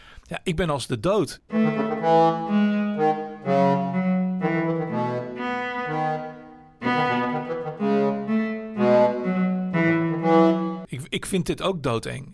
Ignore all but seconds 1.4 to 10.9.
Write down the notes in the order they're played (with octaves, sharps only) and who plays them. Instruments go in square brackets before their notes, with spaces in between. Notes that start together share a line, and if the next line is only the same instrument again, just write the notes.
[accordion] E3 [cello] A3
[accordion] D#3
C#3
D#3
E3
[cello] G#3
[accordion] D#3
[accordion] C#3 [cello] F#3
[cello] F#3
[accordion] D#3 [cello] E3
[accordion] D#3
E3
D#3
[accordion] B2 [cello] A3
[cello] B3
[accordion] D#3
[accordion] B2 [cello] B3
[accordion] D#3
B2
B2
D#3
E3
D#3
[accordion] C#3 [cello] G#3
[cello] A3
[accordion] B2 [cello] G#3
[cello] F#3
[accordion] C#3 [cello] E3
[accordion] A2
A2
D#3
[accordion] E3 [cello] F#3